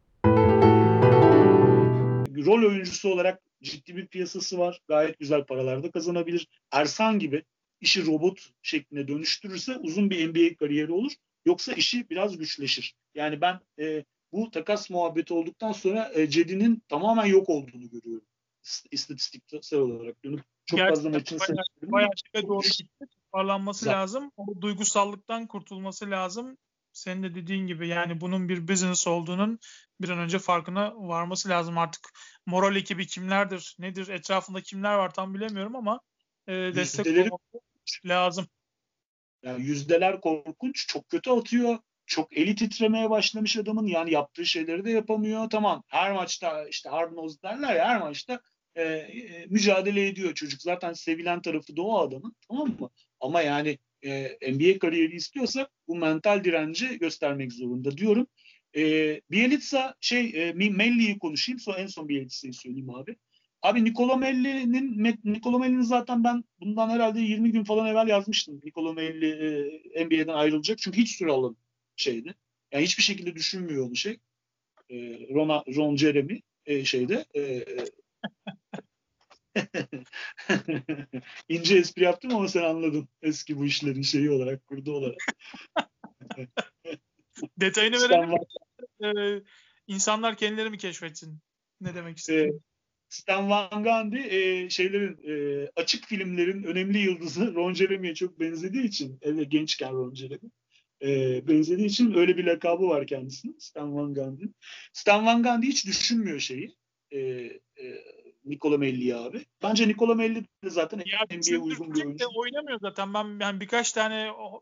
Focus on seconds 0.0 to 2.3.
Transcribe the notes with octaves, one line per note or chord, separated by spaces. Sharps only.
A2 B4
A4
A2
G4
A2 F#4 A4
E3
B2 G4 B4
F#4 A4
B2 E4 G4
D4 F#4
G3 E4 G4
B2
B2
B2